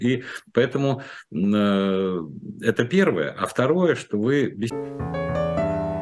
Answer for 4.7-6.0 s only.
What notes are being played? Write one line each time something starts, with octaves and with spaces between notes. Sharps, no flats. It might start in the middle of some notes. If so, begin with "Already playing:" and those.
C#3 A4
E2
C#5
E2
D5
G2 E5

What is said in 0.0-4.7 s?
И поэтому э, это первое. А второе, что вы,